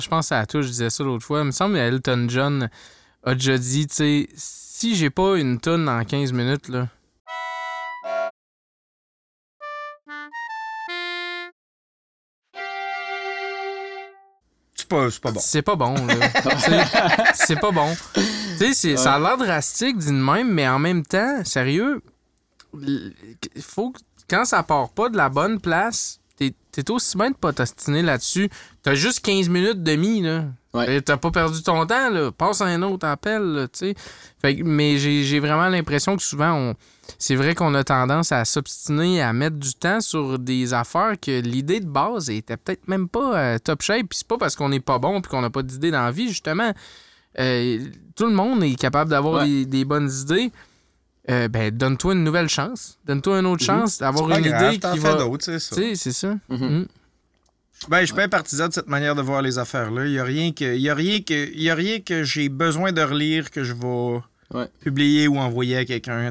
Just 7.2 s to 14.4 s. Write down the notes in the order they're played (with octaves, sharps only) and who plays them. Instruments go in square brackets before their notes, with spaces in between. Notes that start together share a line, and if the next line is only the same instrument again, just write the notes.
[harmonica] E5 F#5 [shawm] B5
[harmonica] G3 C#4 F#4 [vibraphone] E5 [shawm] F5
[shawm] D5
D4
A#5
A5
F4
[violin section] G4 [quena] F5